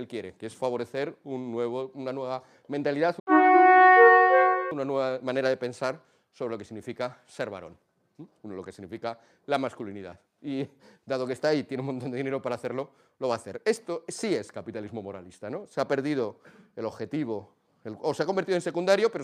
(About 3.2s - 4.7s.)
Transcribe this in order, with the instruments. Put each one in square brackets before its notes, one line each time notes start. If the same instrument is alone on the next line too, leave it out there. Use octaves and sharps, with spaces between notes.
[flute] D#4 [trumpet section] F#4
[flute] F4
A#4
C5